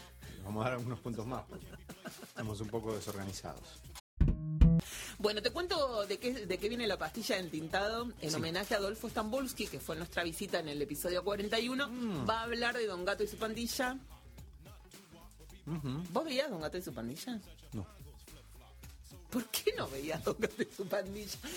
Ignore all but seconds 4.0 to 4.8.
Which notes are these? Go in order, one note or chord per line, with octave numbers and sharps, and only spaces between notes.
D3
D#3
E3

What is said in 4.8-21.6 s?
Bueno, te cuento de qué, de qué viene la pastilla de entintado en Sí. homenaje a Adolfo Stambulski, que fue nuestra visita en el episodio 41. Mm. Va a hablar de Don Gato y su pandilla. ¿Vos veías Don Gato y su pandilla? No. ¿Por qué no veías Don Gato y su pandilla?